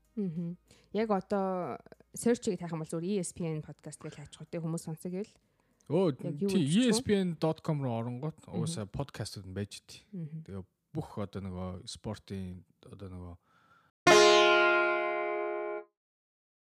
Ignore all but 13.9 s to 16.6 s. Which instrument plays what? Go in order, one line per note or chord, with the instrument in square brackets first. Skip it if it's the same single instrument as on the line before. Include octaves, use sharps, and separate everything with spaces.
[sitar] G#3 F4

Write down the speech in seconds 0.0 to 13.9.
Аа. Яг одоо search-ийг хайх юм бол зүгээр ESPN подкаст гэж хайчих үү хүмүүс сонсох гэвэл Оо ESPN.com руу оронгот угаасаа подкастууд нь байж дээ. Тэгээ бүх одоо нөгөө спортын одоо нөгөө